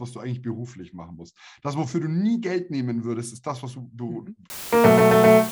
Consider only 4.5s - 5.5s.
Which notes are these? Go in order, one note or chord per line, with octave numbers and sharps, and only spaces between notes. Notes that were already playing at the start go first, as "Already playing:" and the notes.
A#3
B2 F#3 A3
A3
A3
A3